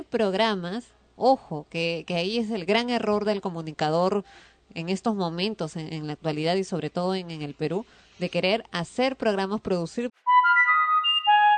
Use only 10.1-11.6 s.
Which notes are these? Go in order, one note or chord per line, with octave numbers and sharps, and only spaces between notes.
B5
F6
B6
D#6
D#6
F7
G#5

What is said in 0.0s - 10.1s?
programas, ojo, que, que ahí es el gran error del comunicador en estos momentos, en, en la actualidad y sobre todo en, el Perú, de querer hacer programas, producir